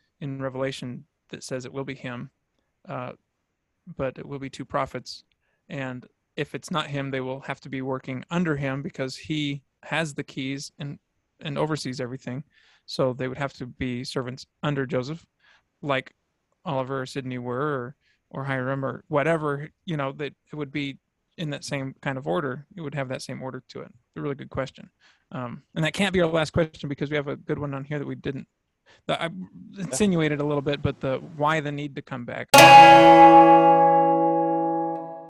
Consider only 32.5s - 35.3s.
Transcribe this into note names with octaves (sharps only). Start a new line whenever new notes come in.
E3 C#4